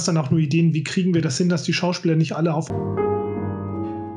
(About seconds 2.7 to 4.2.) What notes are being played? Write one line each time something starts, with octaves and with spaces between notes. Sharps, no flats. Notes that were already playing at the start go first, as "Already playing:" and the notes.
Already playing: G#1 G2 D#3 G3 A#3 F4
G#1 G#4
G2 D#3 G3 A#3
A2